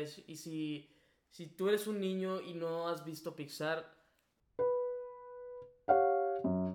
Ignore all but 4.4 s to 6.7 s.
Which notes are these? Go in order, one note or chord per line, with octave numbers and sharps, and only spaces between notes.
B4
G4 C#5 F5 F#5
F#2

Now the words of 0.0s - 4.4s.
Es- y si, si tú eres un niño y no has visto Pixar,